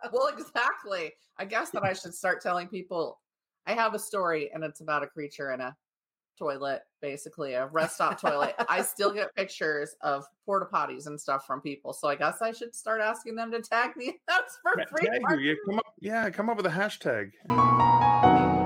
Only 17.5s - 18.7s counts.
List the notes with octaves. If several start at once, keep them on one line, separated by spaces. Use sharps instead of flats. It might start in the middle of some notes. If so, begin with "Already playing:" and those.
Already playing: B1 B2 A#3 B5
C#6
A#5
G#5
F1 F2 D#3 F#3 B3 F#5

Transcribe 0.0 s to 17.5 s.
Well, exactly. I guess that I should start telling people I have a story and it's about a creature in a toilet, basically a rest stop toilet. I still get pictures of porta potties and stuff from people. So I guess I should start asking them to tag me. That's for free. Yeah, come up, yeah, come up with a hashtag.